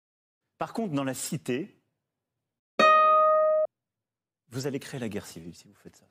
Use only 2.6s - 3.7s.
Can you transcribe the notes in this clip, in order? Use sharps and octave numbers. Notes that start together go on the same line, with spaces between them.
D#5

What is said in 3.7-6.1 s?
vous allez créer la guerre civile si vous faites ça.